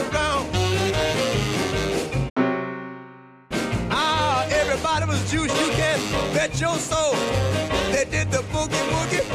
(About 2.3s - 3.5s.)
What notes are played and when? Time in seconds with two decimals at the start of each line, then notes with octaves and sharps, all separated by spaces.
2.37 C3 F#3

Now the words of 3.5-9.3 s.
juice, you can bet your soul. They did the boogie woogie